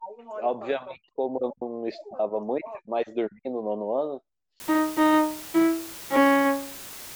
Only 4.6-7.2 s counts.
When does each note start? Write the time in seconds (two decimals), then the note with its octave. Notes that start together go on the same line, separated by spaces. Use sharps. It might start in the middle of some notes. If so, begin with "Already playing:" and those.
4.68 D#4
4.97 D#4
5.54 E4
6.12 C#4